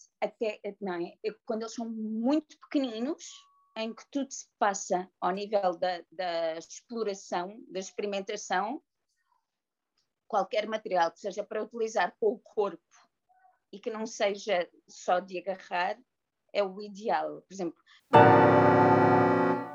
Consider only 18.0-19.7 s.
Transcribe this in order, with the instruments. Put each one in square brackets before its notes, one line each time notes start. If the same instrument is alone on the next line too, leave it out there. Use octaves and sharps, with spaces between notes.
[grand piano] D1 A#4 [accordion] B2 F3 C#4 [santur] D5 F#5 A5